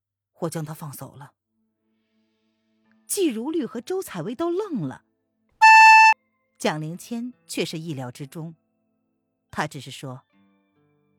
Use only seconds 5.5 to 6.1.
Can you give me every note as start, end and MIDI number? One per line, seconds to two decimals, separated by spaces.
5.62 6.10 81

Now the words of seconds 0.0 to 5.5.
我将她放走了。”季如绿和周采薇都愣了，